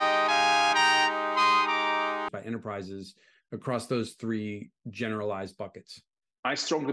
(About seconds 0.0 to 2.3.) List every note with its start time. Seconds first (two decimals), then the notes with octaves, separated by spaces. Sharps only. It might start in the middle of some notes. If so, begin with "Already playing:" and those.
Already playing: G#3 D#4 G4 D#5 G5
0.27 F5 G#5
0.73 G5 A#5
1.35 C6 D#6
1.66 A#5 D6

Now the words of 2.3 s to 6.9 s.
by enterprises across those three generalized buckets? I strongly